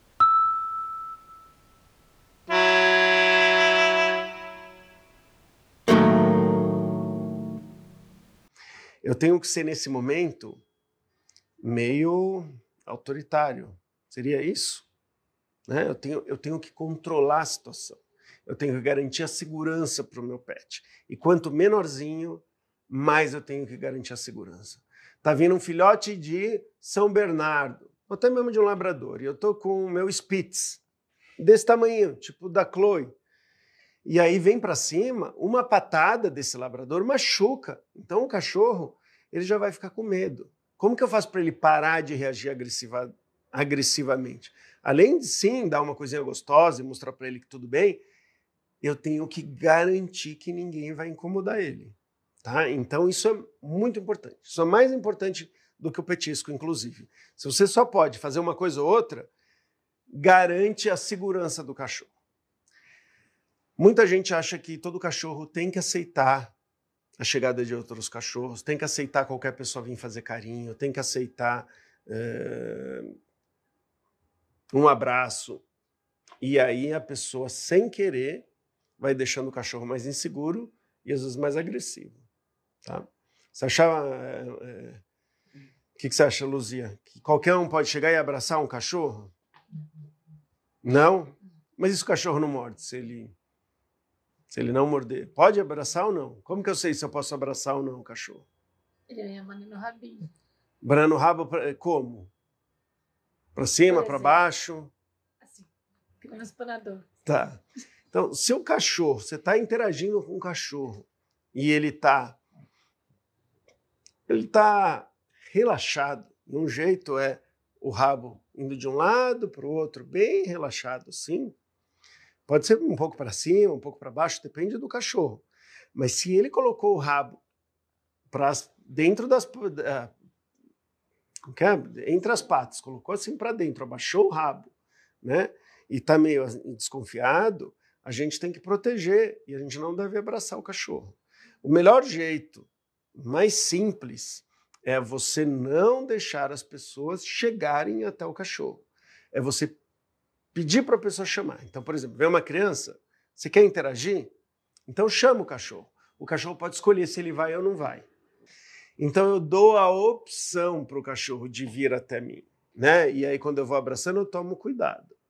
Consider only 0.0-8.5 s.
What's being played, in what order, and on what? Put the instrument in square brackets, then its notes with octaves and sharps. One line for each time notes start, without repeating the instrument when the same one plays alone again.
[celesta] E6
[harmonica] F#3 E4
[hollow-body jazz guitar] A2 D#3 F#3 A3 A#3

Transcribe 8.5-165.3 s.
Eu tenho que ser, nesse momento, meio autoritário. Seria isso? Né? Eu, tenho, eu tenho que controlar a situação. Eu tenho que garantir a segurança para o meu pet. E quanto menorzinho, mais eu tenho que garantir a segurança. Tá vindo um filhote de São Bernardo, ou até mesmo de um labrador, e eu tô com o meu Spitz, desse tamanho, tipo da Chloe. E aí vem para cima, uma patada desse labrador machuca. Então o cachorro, ele já vai ficar com medo. Como que eu faço para ele parar de reagir agressiva, agressivamente? Além de sim dar uma coisinha gostosa e mostrar para ele que tudo bem, eu tenho que garantir que ninguém vai incomodar ele. Tá? Então isso é muito importante. Isso é mais importante do que o petisco, inclusive. Se você só pode fazer uma coisa ou outra, garante a segurança do cachorro. Muita gente acha que todo cachorro tem que aceitar a chegada de outros cachorros, tem que aceitar qualquer pessoa vir fazer carinho, tem que aceitar é, um abraço. E aí a pessoa, sem querer, vai deixando o cachorro mais inseguro e às vezes mais agressivo. Tá? Você achava. É, é, o que, que você acha, Luzia? Que qualquer um pode chegar e abraçar um cachorro? Não? Mas e se o cachorro não morde? Se ele, se ele não morder? Pode abraçar ou não? Como que eu sei se eu posso abraçar ou não o cachorro? Ele vem banando o rabinho. Banando o rabo pra, como? Para cima, para baixo? Assim, fica no espanador. Tá. Então, se o cachorro, você está interagindo com o cachorro e ele está ele está relaxado. Um jeito é o rabo indo de um lado para o outro, bem relaxado assim. Pode ser um pouco para cima, um pouco para baixo, depende do cachorro. Mas se ele colocou o rabo para dentro das quer? entre as patas, colocou assim para dentro, abaixou o rabo, né? E está meio desconfiado, a gente tem que proteger e a gente não deve abraçar o cachorro. O melhor jeito, mais simples, é você não deixar as pessoas chegarem até o cachorro. É você pedir para a pessoa chamar. Então, por exemplo, vem uma criança, você quer interagir? Então chama o cachorro. O cachorro pode escolher se ele vai ou não vai. Então eu dou a opção para o cachorro de vir até mim, né? E aí quando eu vou abraçando eu tomo cuidado.